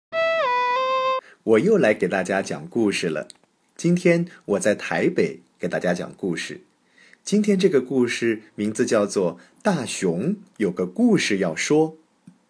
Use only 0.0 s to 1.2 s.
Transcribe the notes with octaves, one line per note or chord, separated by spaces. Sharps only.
E5
B4
C5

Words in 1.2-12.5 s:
我又来给大家讲故事了。今天我在台北给大家讲故事。今天这个故事名字叫做《大熊有个故事要说》，